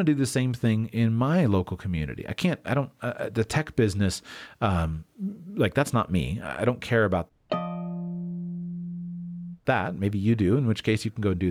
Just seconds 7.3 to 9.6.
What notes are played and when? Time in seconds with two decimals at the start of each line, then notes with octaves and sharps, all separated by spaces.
7.52 F3 D5 D#5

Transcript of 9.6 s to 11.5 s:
that. Maybe you do, in which case you can go do